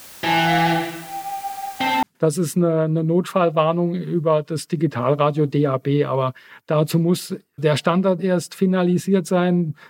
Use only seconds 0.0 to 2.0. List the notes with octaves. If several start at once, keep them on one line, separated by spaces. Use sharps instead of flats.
E3 A5
G5
F5
G5
C4 A5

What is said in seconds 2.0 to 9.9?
Das ist eine, eine, Notfallwarnung über das Digitalradio DAB, aber dazu muss der Standard erst finalisiert sein.